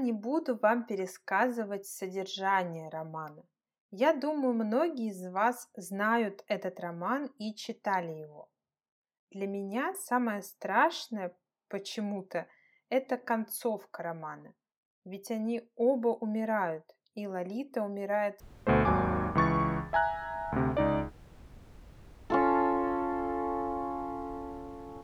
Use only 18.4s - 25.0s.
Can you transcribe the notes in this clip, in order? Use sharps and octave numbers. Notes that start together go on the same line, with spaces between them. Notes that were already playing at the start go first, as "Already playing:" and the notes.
D2 B2 A3 C5
G#1 D#2 F#3 G#5 D6
C#2 E3 C#6 A6
E5 G#5 A#5 F#6
D2 C3
C#2 D#4 D5
C#4 F4 A4